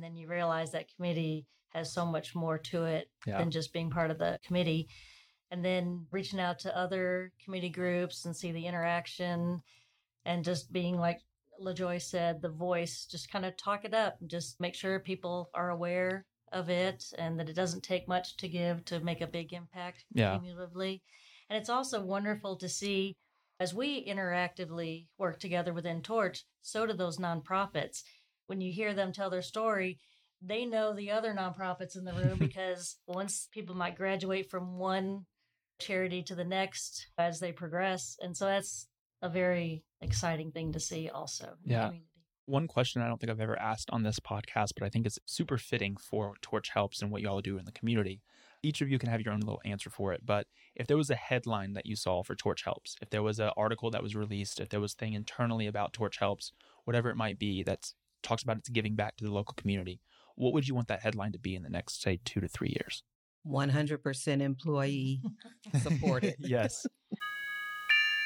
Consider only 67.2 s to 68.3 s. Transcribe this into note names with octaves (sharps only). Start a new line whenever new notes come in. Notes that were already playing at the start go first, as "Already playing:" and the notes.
Already playing: D#6 G#6 C#7 F#7
A6 D7 F7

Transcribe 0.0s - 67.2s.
then you realize that committee has so much more to it yeah. than just being part of the committee. And then reaching out to other committee groups and see the interaction and just being like LaJoy said, the voice, just kind of talk it up, just make sure people are aware of it and that it doesn't take much to give to make a big impact yeah. cumulatively. And it's also wonderful to see as we interactively work together within Torch, so do those nonprofits. When you hear them tell their story, they know the other nonprofits in the room because once people might graduate from one charity to the next as they progress. And so that's a very exciting thing to see also yeah. One question I don't think I've ever asked on this podcast, but I think it's super fitting for Torch Helps and what y'all do in the community. Each of you can have your own little answer for it. But if there was a headline that you saw for Torch Helps, if there was an article that was released, if there was thing internally about Torch Helps, whatever it might be that talks about its giving back to the local community, what would you want that headline to be in the next, say, two to three years? 100% employee supported. yes